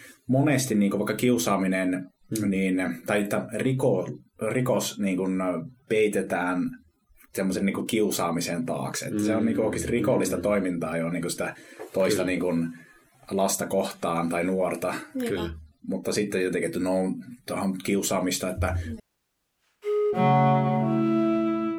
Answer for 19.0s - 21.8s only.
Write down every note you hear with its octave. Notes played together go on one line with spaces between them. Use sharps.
G#4
C#3 F#3 A3
E4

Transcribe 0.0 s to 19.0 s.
monesti niin kuin vaikka kiusaaminen mm. niin, tai että riko, rikos niin kuin peitetään semmoisen niin kiusaamisen taakse. Että mm. Se on niin kuin oikeasti rikollista mm. toimintaa jo niin kuin sitä toista niin kuin lasta kohtaan tai nuorta. Kyllä. Mutta sitten jotenkin, että no, tuohon kiusaamista, että niin.